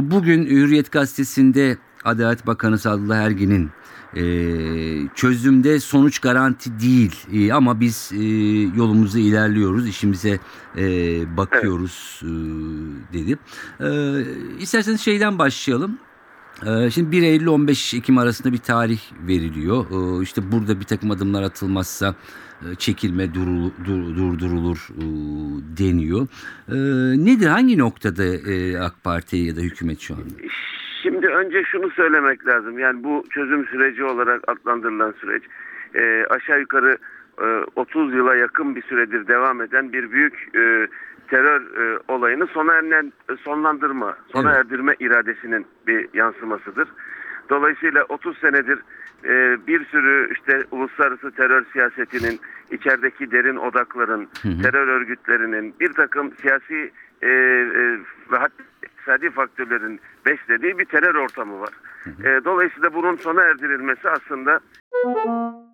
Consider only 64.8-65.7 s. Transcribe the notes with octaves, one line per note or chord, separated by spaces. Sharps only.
B4
B3
A4
A#3